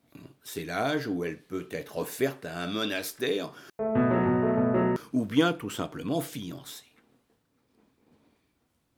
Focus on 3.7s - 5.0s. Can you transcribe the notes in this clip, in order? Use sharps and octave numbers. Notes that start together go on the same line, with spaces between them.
A3
B2
F#3
B2
A3
B2
F#3